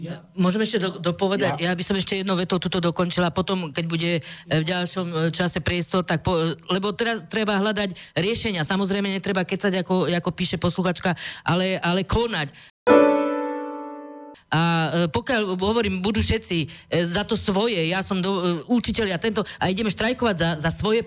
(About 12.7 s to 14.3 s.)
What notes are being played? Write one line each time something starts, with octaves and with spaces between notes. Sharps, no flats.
C#4 D4 A4 B4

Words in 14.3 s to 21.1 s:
A e, pokiaľ, hovorím, budú všetci e, za to svoje, ja som do, učiteľ a tento, a ideme štrajkovať za, za svoje